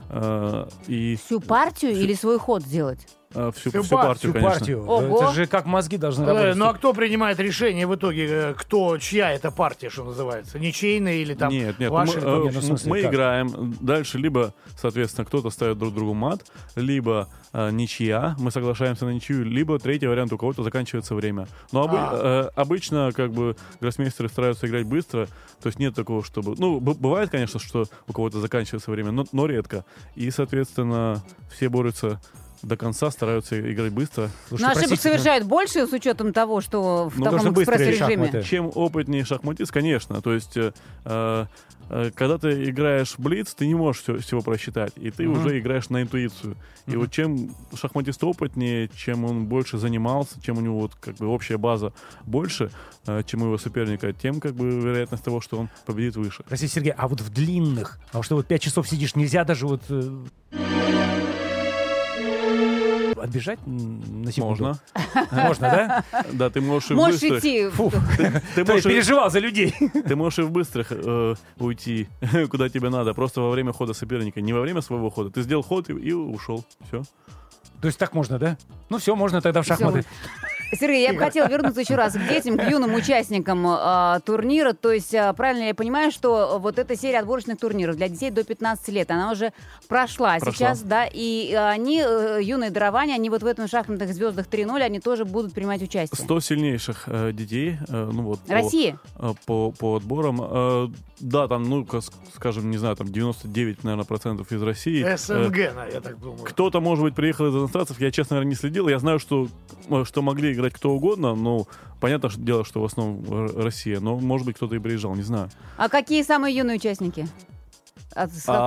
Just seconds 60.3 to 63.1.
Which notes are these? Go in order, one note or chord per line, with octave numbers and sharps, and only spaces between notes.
F#2 B3 D4 D#4 D5 G6
C#5 E5
A#3 A4